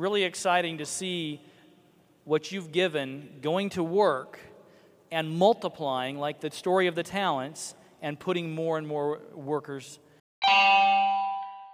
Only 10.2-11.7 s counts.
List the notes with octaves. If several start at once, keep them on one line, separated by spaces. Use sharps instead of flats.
G5 B5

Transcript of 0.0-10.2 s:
really exciting to see what you've given going to work and multiplying, like the story of the talents, and putting more and more workers